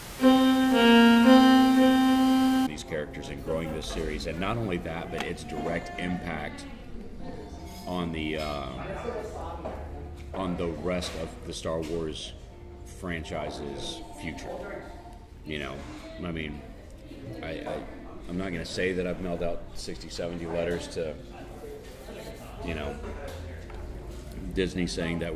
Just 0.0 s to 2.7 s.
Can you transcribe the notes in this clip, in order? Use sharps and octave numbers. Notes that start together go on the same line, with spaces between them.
C4
A#3
C4
C4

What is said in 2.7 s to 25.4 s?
these characters and growing this series, and not only that, but its direct impact on the uh, on the rest of the Star Wars franchise's future. You know, I mean, I, I I'm not going to say that I've mailed out 60, 70 letters to you know Disney saying that